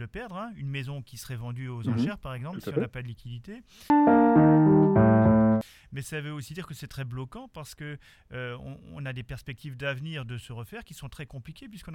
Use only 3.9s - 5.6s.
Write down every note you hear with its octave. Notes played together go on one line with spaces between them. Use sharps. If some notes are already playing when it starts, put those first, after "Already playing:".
Already playing: D4 A5
A#3
D#3
G3
A2
A2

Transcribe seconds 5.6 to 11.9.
Mais ça veut aussi dire que c'est très bloquant parce que euh, on, on a des perspectives d'avenir de se refaire qui sont très compliquées puisqu'on